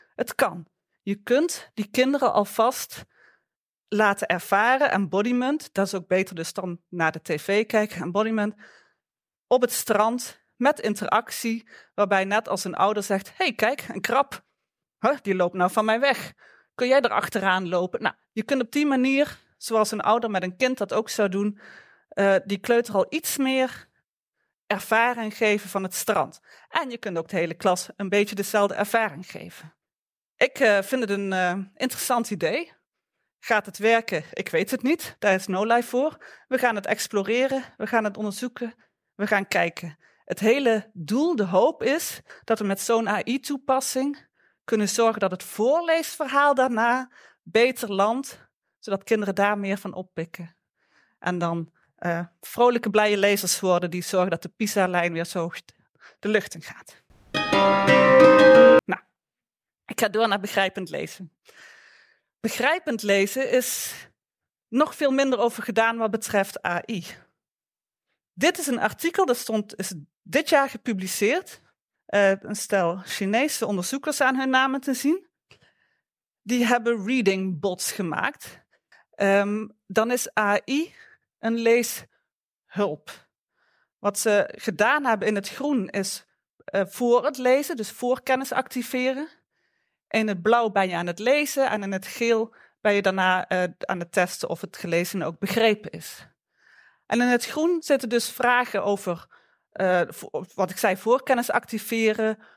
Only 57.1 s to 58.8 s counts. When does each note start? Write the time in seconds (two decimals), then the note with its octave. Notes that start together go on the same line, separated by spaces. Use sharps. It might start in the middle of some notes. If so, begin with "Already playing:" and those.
57.34 D#5 G#5
57.52 G3 F5
57.87 G3 C4 G4
58.20 D#4 C5
58.39 D#4 G#5
58.55 A#3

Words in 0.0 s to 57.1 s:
het kan. Je kunt die kinderen alvast laten ervaren, embodiment, dat is ook beter dus dan naar de tv kijken, embodiment, op het strand met interactie, waarbij net als een ouder zegt, hey kijk, een krab, huh, die loopt nou van mij weg. Kun jij er achteraan lopen? Nou, je kunt op die manier, zoals een ouder met een kind dat ook zou doen, uh, die kleuter al iets meer ervaring geven van het strand. En je kunt ook de hele klas een beetje dezelfde ervaring geven. Ik uh, vind het een uh, interessant idee. Gaat het werken? Ik weet het niet. Daar is No Life voor. We gaan het exploreren, we gaan het onderzoeken, we gaan kijken. Het hele doel, de hoop is dat we met zo'n AI-toepassing kunnen zorgen dat het voorleesverhaal daarna beter landt, zodat kinderen daar meer van oppikken. En dan uh, vrolijke, blije lezers worden die zorgen dat de PISA-lijn weer zo de lucht in gaat.